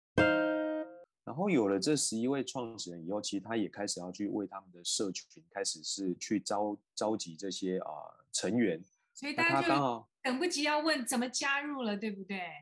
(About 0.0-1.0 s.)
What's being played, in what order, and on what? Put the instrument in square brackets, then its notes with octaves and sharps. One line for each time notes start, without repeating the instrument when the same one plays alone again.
[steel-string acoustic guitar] D#4 [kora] C5 F5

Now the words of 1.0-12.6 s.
然后有了这十一位创始人以后，其实他也开始要去为他们的社群开始是去招召集这些啊、呃、成员，所以大家就刚好等不及要问怎么加入了，对不对？